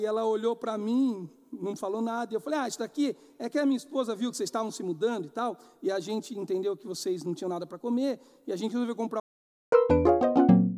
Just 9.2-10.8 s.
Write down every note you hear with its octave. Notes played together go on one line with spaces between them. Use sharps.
A#4 B4 C6 E6
E2 D4 B4 D7
F4 G#4 C#5 F5
B3 C5 D#5
B3 C#4 F4 F#5
A#2 F#3 A#3 C4